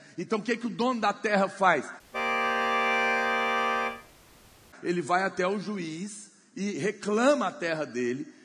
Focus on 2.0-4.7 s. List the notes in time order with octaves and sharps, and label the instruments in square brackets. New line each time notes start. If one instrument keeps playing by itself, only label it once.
[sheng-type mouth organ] A#3 G4 C5 D5 D#5 D6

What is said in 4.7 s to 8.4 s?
Ele vai até o juiz e reclama a terra dele.